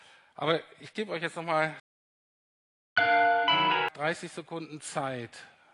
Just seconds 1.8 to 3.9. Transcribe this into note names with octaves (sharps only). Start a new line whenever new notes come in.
D4 A#4 F5 F#6
D#3 F#3 E4 B5
F#4 A#4 B4 G#5 A#5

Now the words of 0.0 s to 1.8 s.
Aber ich gebe euch jetzt nochmal